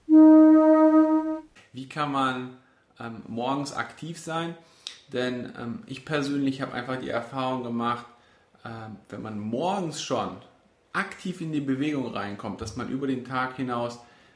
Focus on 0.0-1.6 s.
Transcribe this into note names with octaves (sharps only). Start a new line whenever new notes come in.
D#4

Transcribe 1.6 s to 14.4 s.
wie kann man ähm, morgens aktiv sein? Denn ähm, ich persönlich habe einfach die Erfahrung gemacht, wenn man morgens schon aktiv in die Bewegung reinkommt, dass man über den Tag hinaus